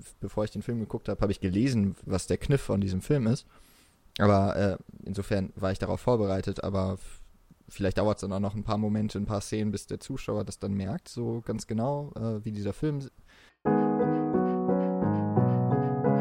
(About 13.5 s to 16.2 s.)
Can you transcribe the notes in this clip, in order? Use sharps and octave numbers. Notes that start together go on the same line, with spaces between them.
D#3 G#3 B3 G#4
D#3 B3 G#4 B4
F#3 B3 F#4
F#3 C#4 B4
G#2 D#3 G#3 D#4
B2 F#3 B3
C#3 B3 G#4
C#3 G#3 C#4 G#4 B4